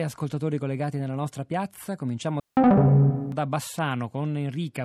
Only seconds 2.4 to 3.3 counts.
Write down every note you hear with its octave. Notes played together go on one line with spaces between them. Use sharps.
C4
B3
G3
C#3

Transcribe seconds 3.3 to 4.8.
da Bassano con Enrica.